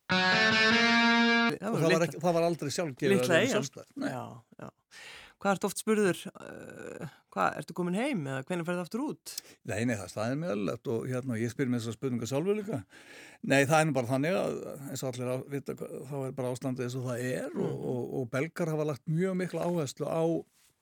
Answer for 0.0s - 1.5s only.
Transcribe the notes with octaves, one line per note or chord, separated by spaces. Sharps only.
F#3
A3
A3
A#3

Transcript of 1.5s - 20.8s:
það var, ekki, það var aldrei sjálfgefið litla hvað ert oft spurður uh, hvað, ertu komin heim eða hvernig það aftur út? Nei, nei, það staðir meðalegt og hérna, ég spyr mér þessar spurningar sjálfur líka. Nei, það er nú bara þannig að eins og allir að vita, þá er bara ástandið eins og það er mm. og, og, og belgar hafa lagt mjög miklu áherslu á